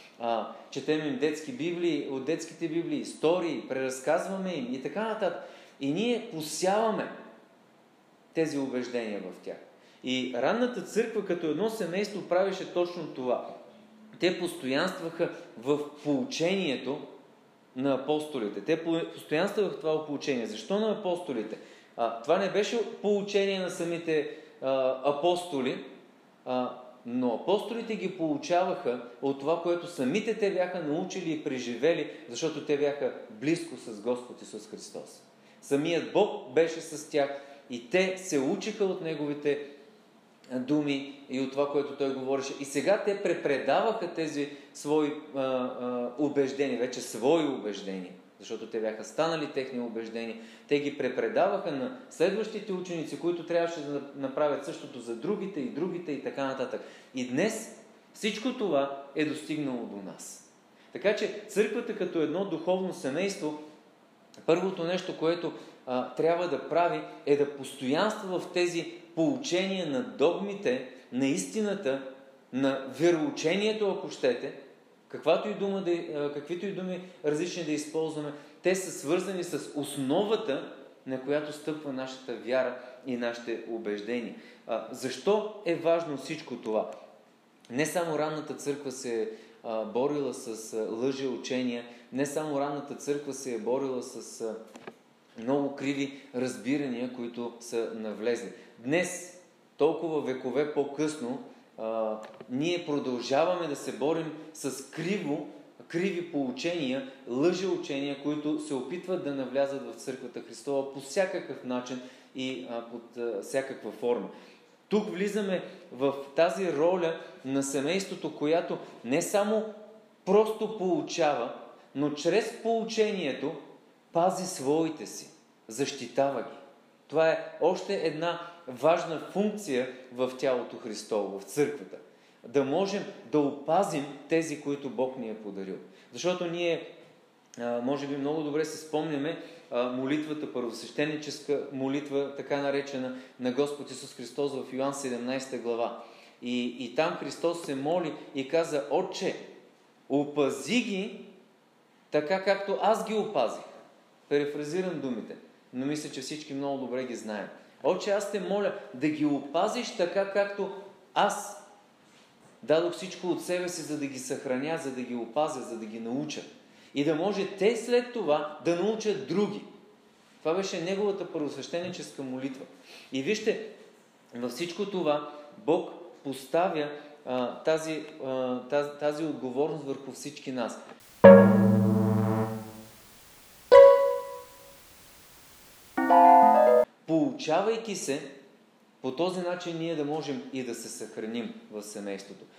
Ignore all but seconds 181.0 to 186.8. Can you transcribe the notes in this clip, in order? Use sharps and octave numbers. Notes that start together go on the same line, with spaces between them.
A2 G3 A#4 C#5
B4 C#5 B5
C4 E4 G5
C4 C5 F5 G#5 A5 B5
F#5
A3
D5 D#5
B4